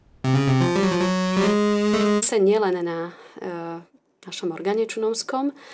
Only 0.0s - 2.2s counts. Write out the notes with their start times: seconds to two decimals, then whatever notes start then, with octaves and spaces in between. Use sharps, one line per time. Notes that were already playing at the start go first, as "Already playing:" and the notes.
0.24 C3
0.34 C#3
0.48 C3
0.61 F3
0.76 G3
0.83 F#3
0.92 F3
1.01 F#3
1.37 G3
1.44 G#3
1.93 A3
1.99 G#3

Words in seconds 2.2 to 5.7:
sa nielen na e, našom orgáne čunovskom,